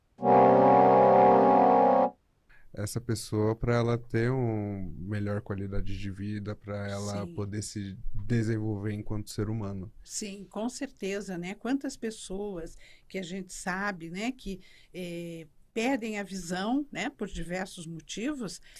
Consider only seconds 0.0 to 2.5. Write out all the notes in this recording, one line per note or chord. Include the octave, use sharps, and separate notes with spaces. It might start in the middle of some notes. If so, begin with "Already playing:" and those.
C3 G3 A#3 B3 C#4